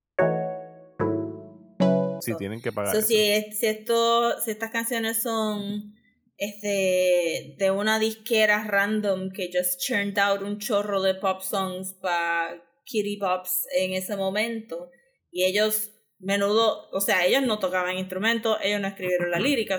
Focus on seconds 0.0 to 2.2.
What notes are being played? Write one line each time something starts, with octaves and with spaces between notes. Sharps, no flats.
E3 A3 D#4 F#4 C#5
G#2 D#3 F#3 A3 E4
C#3 F#3 C#4 E4 B4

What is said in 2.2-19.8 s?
Sí, So- tienen que pagar. so, si, es- si, esto, si estas canciones son este de una disquera random que just churned out un chorro de pop songs para kitty pops en ese momento y ellos menudo, o sea, ellos no tocaban instrumentos, ellos no escribieron la lírica, o